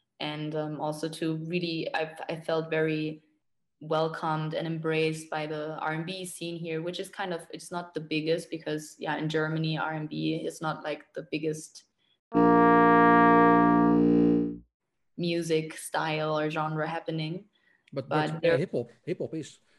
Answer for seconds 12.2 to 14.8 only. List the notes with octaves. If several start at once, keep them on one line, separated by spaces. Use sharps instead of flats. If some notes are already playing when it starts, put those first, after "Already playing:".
A#1 A#3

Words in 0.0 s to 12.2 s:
And um, also to really I, I felt very welcomed and embraced by the r&b scene here which is kind of it's not the biggest because yeah in germany r&b is not like the biggest